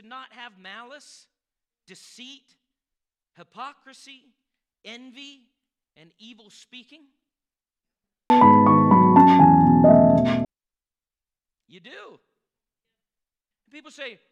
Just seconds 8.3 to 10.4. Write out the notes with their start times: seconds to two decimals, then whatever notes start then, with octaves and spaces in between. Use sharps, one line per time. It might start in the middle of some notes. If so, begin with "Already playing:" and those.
Already playing: B3 A5
8.41 G#2 B5
8.66 D#3 C#6
8.91 F#3 B5
9.16 C#4 A5
9.39 E2 G#5
9.64 B2
9.84 D#5
9.88 A3 E5
10.14 B2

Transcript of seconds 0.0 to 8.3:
not have malice, deceit, hypocrisy, envy, and evil speaking?